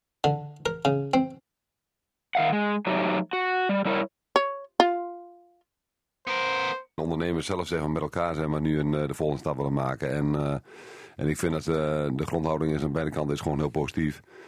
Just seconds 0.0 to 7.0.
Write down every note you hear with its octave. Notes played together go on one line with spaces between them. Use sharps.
D3
A#4
C#3
C4
D#3 F5 F#5
G#3
F#3 A3 D#4 F#4 G4
F#4
G3
G3 E4 A#4 C#5
C#5
F4
B3 A#4 C5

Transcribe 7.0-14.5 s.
ondernemers zelf zeggen met elkaar zijn, maar nu een, eh, de volgende stap willen maken. En, en ik vind dat de grondhouding is aan beide kanten is gewoon heel positief.